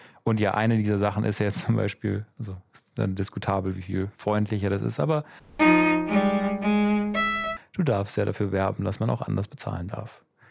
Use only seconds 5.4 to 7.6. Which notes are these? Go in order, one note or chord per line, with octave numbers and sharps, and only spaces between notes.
F3 D#4
G3 G#3
G#3
E5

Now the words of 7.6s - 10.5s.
du darfst ja dafür werben, dass man auch anders bezahlen darf.